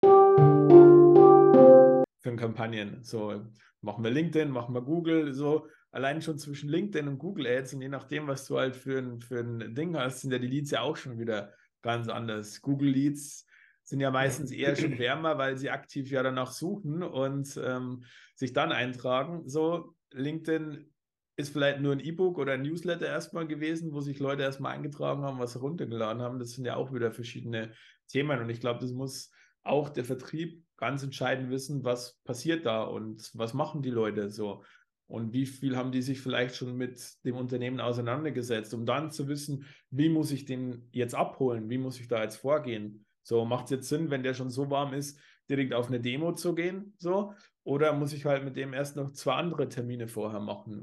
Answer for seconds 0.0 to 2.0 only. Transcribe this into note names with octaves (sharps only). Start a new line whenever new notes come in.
G4
D3
F4
G4
C4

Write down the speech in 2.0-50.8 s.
für Kampagnen? So, machen wir LinkedIn, machen wir Google, so allein schon zwischen LinkedIn und Google Ads und je nachdem, was du halt für ein, für ein Ding hast, sind ja die Leads ja auch schon wieder ganz anders. Google Leads sind ja meistens eher schon wärmer, weil sie aktiv ja danach suchen und ähm, sich dann eintragen. So, LinkedIn ist vielleicht nur ein E-Book oder ein Newsletter erstmal gewesen, wo sich Leute erstmal eingetragen haben, was heruntergeladen haben. Das sind ja auch wieder verschiedene Themen und ich glaube, das muss auch der Vertrieb ganz entscheidend wissen, was passiert da und was machen die Leute so. Und wie viel haben die sich vielleicht schon mit dem Unternehmen auseinandergesetzt, um dann zu wissen, wie muss ich den jetzt abholen, wie muss ich da jetzt vorgehen. So, macht es jetzt Sinn, wenn der schon so warm ist, direkt auf eine Demo zu gehen? So, oder muss ich halt mit dem erst noch zwei andere Termine vorher machen?